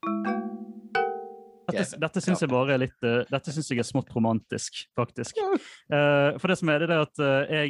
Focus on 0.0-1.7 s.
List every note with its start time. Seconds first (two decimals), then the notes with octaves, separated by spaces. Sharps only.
0.03 G#3 E4
0.25 A3 A#3 F#4 B4 F5
0.95 G4 A4 A#4 F#5 G5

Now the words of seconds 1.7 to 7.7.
dette, dette syns jeg bare er litt eh, Dette synes jeg er smått romantisk, faktisk. Eh, for det som er det, det er at eh,